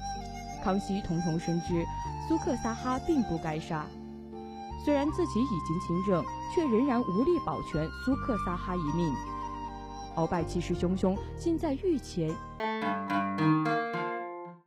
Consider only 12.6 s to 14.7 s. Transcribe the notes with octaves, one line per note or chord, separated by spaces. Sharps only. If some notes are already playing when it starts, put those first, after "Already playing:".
Already playing: A3
G2
G2
D#3
A#3
F3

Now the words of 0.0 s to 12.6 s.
康熙统统深知，苏克萨哈并不该杀。虽然自己已经亲政，却仍然无力保全苏克萨哈一命。鳌拜气势汹汹，竟在御前